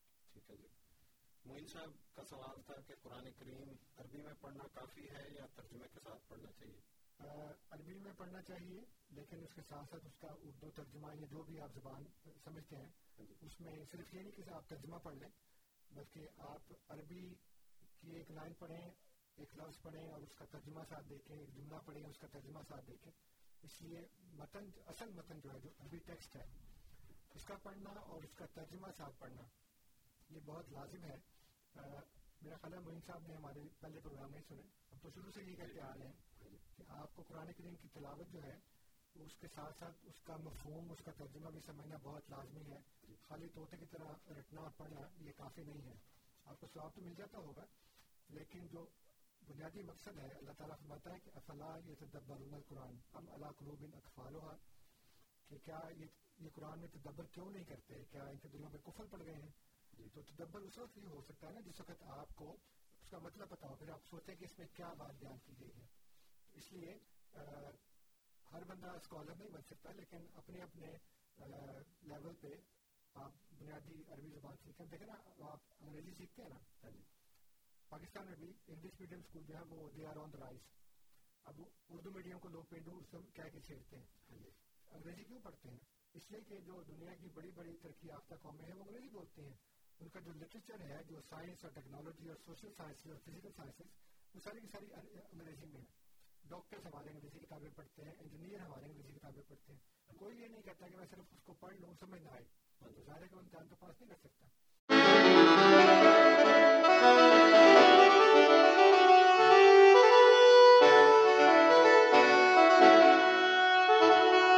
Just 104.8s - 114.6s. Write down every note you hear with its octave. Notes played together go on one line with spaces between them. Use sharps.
E3 A3 C#4
G3
A3
F#3
E3
E3
G3
D4
F#4
E4
A3 C#4 E4
D4
A3 C#4 E4
E4
F#4
B3
E4
A3 C#4 E4
A3 C#4 E4
G4
B3 D4 F#4
G4
G4
A4
D4
E4
F#4
G4
F#4
F#4
A4
G4
B4
A4
B4
D4 F#4 A4
F#4
D4
E4
B4
A4
B3 D4 F#4
E4
F#4
A3 C#4 E4
F#4
A4
E4
F#4
F#4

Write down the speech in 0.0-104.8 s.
ٹھیک ہے جی۔ معین صاحب کا سوال تھا کہ قرآن کریم عربی میں پڑھنا کافی ہے یا ترجمے کے ساتھ پڑھنا چاہیے؟ عربی میں پڑھنا چاہیے لیکن اس کے ساتھ ساتھ اس کا اردو ترجمہ یا جو بھی آپ زبان سمجھتے ہیں اس میں صرف یہ نہیں کہ آپ ترجمہ پڑھ لیں بلکہ آپ عربی کی ایک لائن پڑھیں ایک لفظ پڑھیں اور اس کا ترجمہ ساتھ دیکھیں ایک جملہ پڑھیں اس کا ترجمہ ساتھ دیکھیں۔ اس لیے متن اصل متن جو ہے جو عربی ٹیکسٹ ہے، اس کا پڑھنا اور اس کا ترجمہ ساتھ پڑھنا، یہ بہت لازم ہے۔ میرا خیال ہے معین صاحب نے ہمارے پہلے پروگرام نہیں سنے۔ ہم تو شروع سے یہ کہتے آ رہے ہیں کہ آپ کو قرآن کریم کی تلاوت جو ہے، اس کے ساتھ ساتھ اس کا مفہوم، اس کا ترجمہ بھی سمجھنا بہت لازمی ہے۔ خالی طوطے کی طرح رٹنا اور پڑھنا یہ کافی نہیں ہے۔ آپ کو سواب تو مل جاتا ہوگا، لیکن جو بنیادی مقصد ہے، اللہ تعالیٰ فرماتا ہے کہ افلا یہ تدبر القرآن؟ ہم اللہ قلوب اقفال کہ کیا یہ قرآن میں تدبر کیوں نہیں کرتے؟ کیا ان کے دلوں میں کفل پڑ گئے ہیں؟ جی تو تدبر اس وقت یہ ہو سکتا ہے نا جس وقت آپ کو اس کا مطلب پتا ہو، پھر آپ سوچیں کہ اس میں کیا بات بیان کی گئی ہے۔ اس لیے ہر بندہ اسکالر نہیں بن سکتا، لیکن اپنے اپنے لیول پہ آپ بنیادی عربی زبان سیکھیں۔ دیکھیں نا، آپ انگریزی سیکھتے ہیں نا۔ پاکستان میں بھی انگلش میڈیم اسکول جو ہے وہ they are on the rise. اب اردو میڈیم کو لوگ پینڈو کہہ کے چھیڑتے ہیں۔ ہاں جی۔ انگریزی کیوں پڑھتے ہیں؟ اس لیے کہ جو دنیا کی بڑی بڑی ترقی یافتہ قومیں ہیں وہ انگریزی بولتے ہیں۔ ان کا جو لٹریچر ہے جو سائنس اور ٹیکنالوجی اور سوشل سائنس اور فزیکل سائنسز وہ ساری کی ساری انگریزی میں ہے ڈاکٹرس ہمارے انگریزی کتابیں پڑھتے ہیں انجینئر ہمارے انگریزی کتابیں پڑھتے ہیں۔ کوئی یہ نہیں کہتا کہ میں صرف اس کو پڑھ لوں سمجھ نہ آئے۔ تو ظاہر ہے کہ امتحان تو پاس نہیں کر سکتا۔